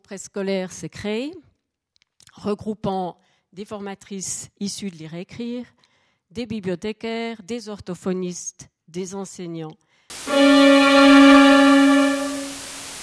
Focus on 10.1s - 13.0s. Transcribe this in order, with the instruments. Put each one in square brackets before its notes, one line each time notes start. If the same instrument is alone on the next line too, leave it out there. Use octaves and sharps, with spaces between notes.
[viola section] C#4 D5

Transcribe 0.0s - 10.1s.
préscolaire s'est créée, regroupant des formatrices issues de lire et écrire, des bibliothécaires, des orthophonistes, des enseignants,